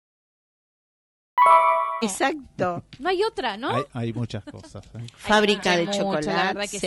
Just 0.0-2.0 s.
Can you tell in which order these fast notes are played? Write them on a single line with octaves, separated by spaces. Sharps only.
B5 C#6 E5 D6